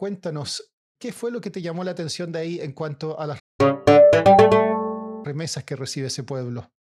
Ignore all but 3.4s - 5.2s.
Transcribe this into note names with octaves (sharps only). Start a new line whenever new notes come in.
C#3
D3
E3
G3
A3
A3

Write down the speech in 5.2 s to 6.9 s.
remesas que recibe ese pueblo?